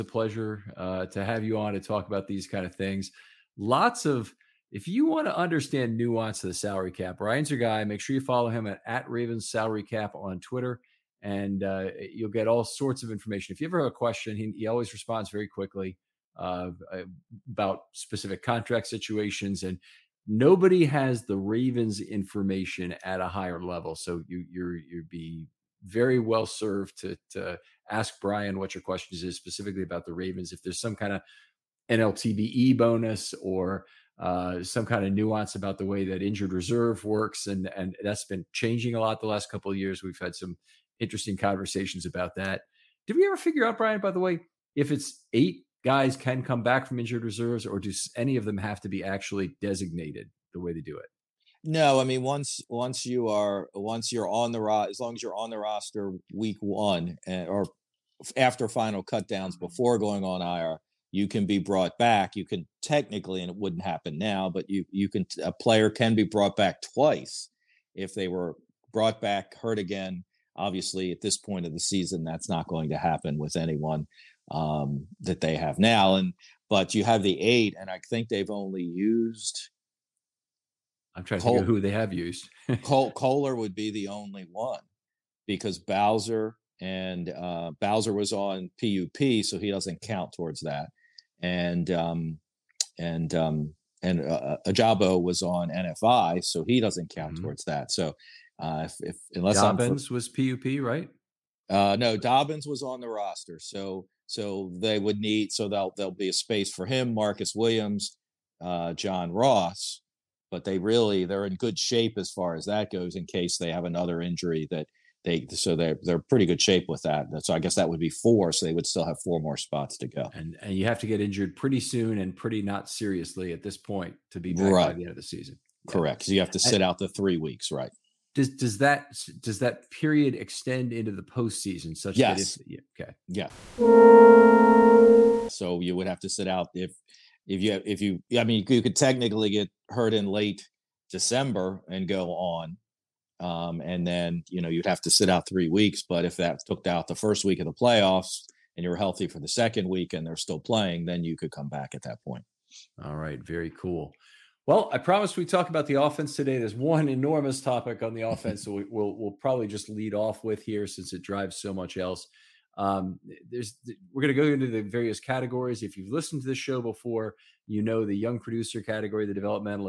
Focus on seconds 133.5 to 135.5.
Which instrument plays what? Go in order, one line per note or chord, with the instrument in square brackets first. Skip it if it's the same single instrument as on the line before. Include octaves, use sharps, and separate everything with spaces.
[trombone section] A3 A#3 C4 A#4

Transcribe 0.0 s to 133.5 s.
pleasure uh, to have you on to talk about these kind of things. Lots of if you want to understand nuance of the salary cap, Brian's your guy. Make sure you follow him at, at Ravens Salary Cap on Twitter, and uh, you'll get all sorts of information. If you ever have a question, he, he always responds very quickly uh, about specific contract situations. And nobody has the Ravens information at a higher level, so you you're you'd be very well served to to ask Brian what your questions is specifically about the Ravens. If there's some kind of NLTBE bonus or uh, some kind of nuance about the way that injured reserve works, and and that's been changing a lot the last couple of years. We've had some interesting conversations about that. Did we ever figure out, Brian? By the way, if it's eight guys can come back from injured reserves, or do any of them have to be actually designated the way they do it? No, I mean once once you are once you're on the ro- as long as you're on the roster week one and, eh, or after final cutdowns before going on IR, you can be brought back. You can technically, and it wouldn't happen now, but you you can a player can be brought back twice if they were brought back hurt again. Obviously, at this point of the season, that's not going to happen with anyone um, that they have now. And but you have the eight, and I think they've only used. I'm trying to Col- think who they have used. Kolar would be the only one because Bowser and uh, Bowser was on PUP, so he doesn't count towards that and um, and um, and uh, Ojabo was on NFI, so he doesn't count mm-hmm. towards that. So uh, if, if unless Dobbins was PUP, right? Uh, no, Dobbins was on the roster, so so they would need so they'll there'll be a space for him, Marcus Williams, uh, John Ross, but they really they're in good shape as far as that goes in case they have another injury that they so they're they're pretty good shape with that. So I guess that would be four. So they would still have four more spots to go. And and you have to get injured pretty soon and pretty not seriously at this point to be back right. by the end of the season. Correct. So you have to sit and out the three weeks, right? Does does that does that period extend into the postseason? Such yes. that if, okay, yeah.